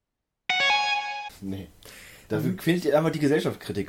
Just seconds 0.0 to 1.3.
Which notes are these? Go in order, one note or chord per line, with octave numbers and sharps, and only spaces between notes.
F#5
C#5
G#5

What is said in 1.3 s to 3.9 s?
Nee. Da fehlt dir einfach die Gesellschaftskritik.